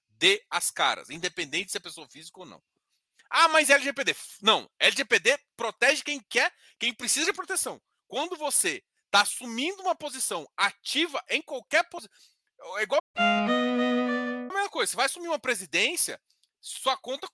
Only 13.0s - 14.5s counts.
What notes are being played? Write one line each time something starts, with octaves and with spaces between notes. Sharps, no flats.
G#3 F5
B3 D#5
D#5
D5